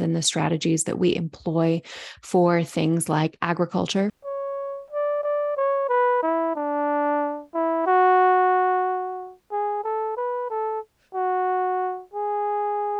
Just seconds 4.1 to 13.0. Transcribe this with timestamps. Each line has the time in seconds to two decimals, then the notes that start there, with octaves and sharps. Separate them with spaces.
4.25 C#5
4.90 D5
5.23 D5
5.57 C#5
5.89 B4
6.23 E4
6.55 D4
7.54 E4
7.86 F#4
9.52 G#4
9.84 A4
10.17 B4
10.50 A4
11.15 F#4
12.13 G#4